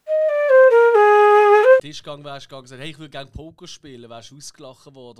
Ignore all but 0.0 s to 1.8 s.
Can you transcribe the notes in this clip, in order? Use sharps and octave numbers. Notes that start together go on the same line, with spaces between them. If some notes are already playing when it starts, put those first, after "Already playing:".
D#5
D5
C5
A#4
A#4
G#4
C5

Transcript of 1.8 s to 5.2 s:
Tisch gegangen wärst und gesagt hey, ich würde gerne Poker spielen, wärst du ausgelachen worden